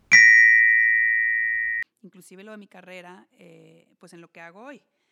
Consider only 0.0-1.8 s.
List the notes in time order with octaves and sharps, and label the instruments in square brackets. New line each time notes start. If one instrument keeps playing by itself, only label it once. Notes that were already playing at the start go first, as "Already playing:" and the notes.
[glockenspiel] A#6 B6 D7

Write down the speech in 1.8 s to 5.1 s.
inclusive lo de mi carrera, eh, pues en lo que hago hoy.